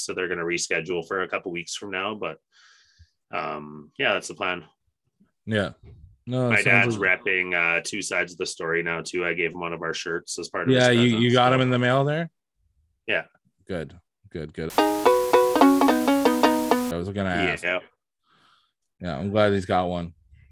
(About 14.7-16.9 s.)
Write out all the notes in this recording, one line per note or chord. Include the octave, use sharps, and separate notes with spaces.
D#4 G#4
F#4 B4
F#4 B4
D#4
C#4 F#4
C#4
B3 D#4
C#4
B3 D#4
B3 D#4
B3